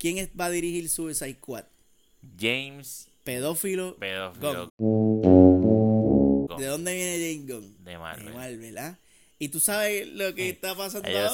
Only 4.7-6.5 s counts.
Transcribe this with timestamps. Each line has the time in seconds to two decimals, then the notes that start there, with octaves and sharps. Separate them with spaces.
4.81 A2
5.23 F#2
5.63 A2
6.04 C#2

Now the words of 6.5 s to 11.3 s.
Gunn. ¿De dónde viene James Gunn? de Marvel. De Marvel, ¿ah? Y tú sabes lo que está pasando ahora.